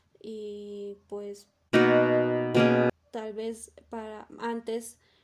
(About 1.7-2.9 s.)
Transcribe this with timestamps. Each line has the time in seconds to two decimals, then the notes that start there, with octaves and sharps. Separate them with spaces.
1.73 B2 A#3 D#4 F#4
2.54 B2 A#3 C#4 G#4